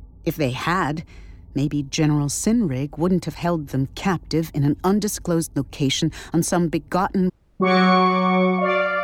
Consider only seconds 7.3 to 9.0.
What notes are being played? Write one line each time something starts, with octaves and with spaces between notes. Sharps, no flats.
F#3 F#4 C#6 D6
D5 F5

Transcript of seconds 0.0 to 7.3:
If they had, maybe General Sinrig wouldn't have held them captive in an undisclosed location on some begotten